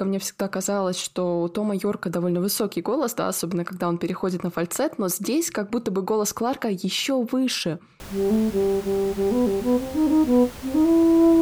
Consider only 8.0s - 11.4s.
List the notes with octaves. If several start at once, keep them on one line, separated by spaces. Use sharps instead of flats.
G3
A3
G3
G3
G3
B3
G3
B3
C4
D#4
C4
D#4
B3
C4
D#4
E4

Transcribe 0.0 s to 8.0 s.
мне всегда казалось, что у Тома Йорка довольно высокий голос, да, особенно когда он переходит на фальцет, но здесь как будто бы голос Кларка еще выше.